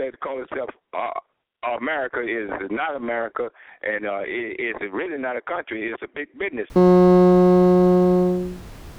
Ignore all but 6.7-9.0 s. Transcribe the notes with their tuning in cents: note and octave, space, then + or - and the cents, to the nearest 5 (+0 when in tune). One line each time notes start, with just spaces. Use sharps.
F#3 -40